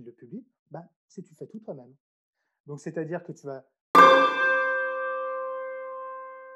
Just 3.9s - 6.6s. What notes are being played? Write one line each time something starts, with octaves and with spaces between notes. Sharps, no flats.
C5 D6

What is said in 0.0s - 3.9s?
le publie, bah, c'est tu fais tout toi-même. Donc c'est-à-dire que tu vas